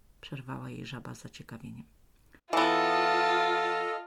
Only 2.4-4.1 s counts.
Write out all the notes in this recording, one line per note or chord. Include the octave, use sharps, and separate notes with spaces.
E3 B3 F4 A4 D#5 A5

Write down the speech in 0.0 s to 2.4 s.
Przerwała jej żaba z zaciekawieniem.